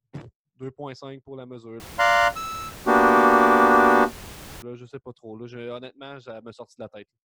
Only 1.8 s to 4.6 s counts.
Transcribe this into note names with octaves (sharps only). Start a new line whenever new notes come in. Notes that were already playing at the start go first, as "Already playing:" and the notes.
D5 F5 A#5 C6 F#6
E6
A#3 B3 D4 F#4 G4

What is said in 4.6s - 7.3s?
Là. Je sais pas trop. Là. Je- honnêtement, ça m'a sorti de la tête.